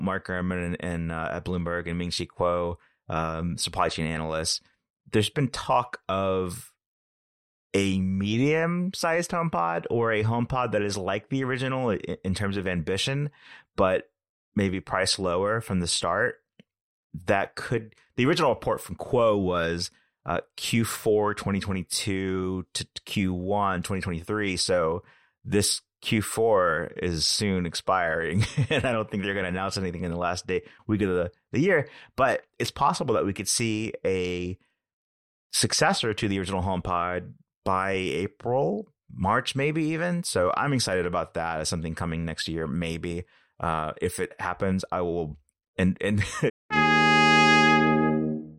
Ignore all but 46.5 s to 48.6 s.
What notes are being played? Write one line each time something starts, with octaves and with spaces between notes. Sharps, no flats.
D#2 G#4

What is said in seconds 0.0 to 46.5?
Mark Gurman and, and uh, at Bloomberg and Ming Chi Kuo, um, supply chain analysts. There's been talk of a medium-sized HomePod or a HomePod that is like the original in, in terms of ambition, but maybe price lower from the start. That could the original report from Kuo was uh, Q4 2022 to Q1 2023. So this Q4 is soon expiring, and I don't think they're going to announce anything in the last day week of the, the year. But it's possible that we could see a successor to the original HomePod by April, March, maybe even. So I'm excited about that as something coming next year. Maybe uh, if it happens, I will and and